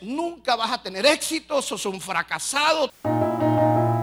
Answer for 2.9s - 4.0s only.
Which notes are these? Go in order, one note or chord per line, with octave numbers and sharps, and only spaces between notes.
A#2 D#4
A#2 E4
A#2 D#4
A#2 D#4
A#2 E4